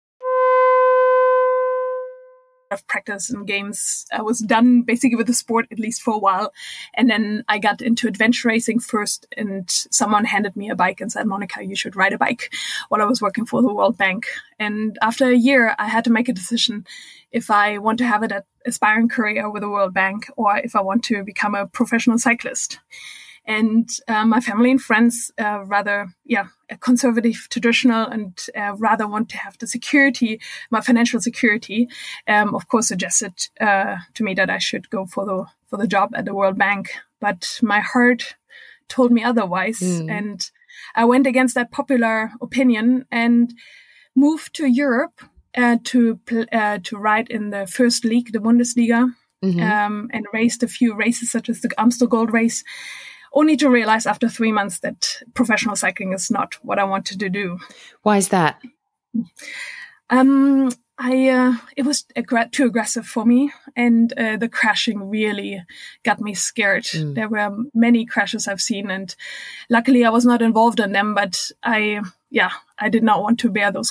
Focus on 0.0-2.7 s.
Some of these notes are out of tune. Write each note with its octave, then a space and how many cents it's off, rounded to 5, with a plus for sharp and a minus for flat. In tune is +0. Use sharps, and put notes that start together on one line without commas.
C5 -45